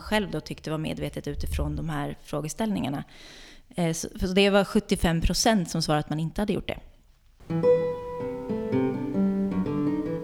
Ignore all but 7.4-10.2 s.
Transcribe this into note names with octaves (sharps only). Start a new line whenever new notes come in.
E3
B4
C3
A3
C3
D4
G3
F#2
D3
D#4
E3